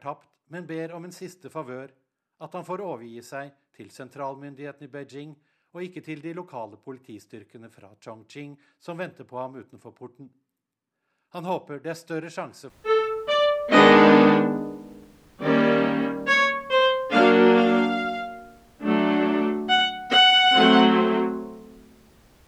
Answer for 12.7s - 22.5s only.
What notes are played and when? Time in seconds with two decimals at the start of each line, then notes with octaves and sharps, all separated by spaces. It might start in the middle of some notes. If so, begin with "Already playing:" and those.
12.85 A4
13.28 D5
13.71 D#3 G#3 B3 D4 D#5
15.41 D#3 G3 A#3 C#4 D5
16.27 C#5
16.70 C5
17.12 F#3 A#3 D4 F5
17.55 F5
18.83 F#3 A3 D4
19.68 F#5
20.11 F#5
20.53 F#3 A3 C4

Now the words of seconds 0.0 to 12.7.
er tapt, men ber om en siste favør, at han får overgi seg til sentralmyndighetene i Beijing og ikke til de lokale politistyrkene fra Chongqing som venter på ham utenfor porten. Han håper det er større sjanse